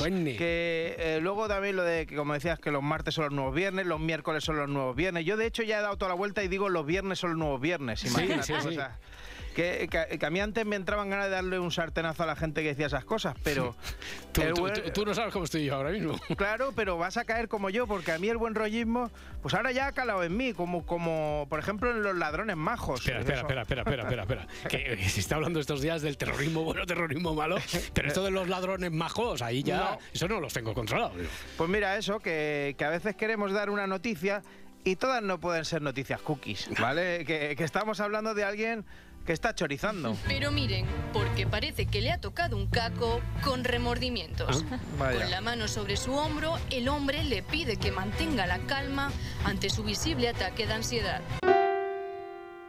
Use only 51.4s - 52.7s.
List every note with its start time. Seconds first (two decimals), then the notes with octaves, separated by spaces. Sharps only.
51.43 F#4
51.47 F4 G4